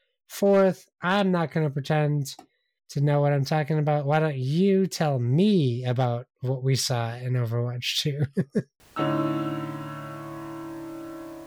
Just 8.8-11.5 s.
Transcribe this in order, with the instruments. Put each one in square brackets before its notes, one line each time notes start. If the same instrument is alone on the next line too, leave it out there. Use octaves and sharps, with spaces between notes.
[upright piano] A2 D3 C#4 D#4 E6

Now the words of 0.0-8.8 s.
4th. I'm not going to pretend to know what I'm talking about. Why don't you tell me about what we saw in Overwatch 2?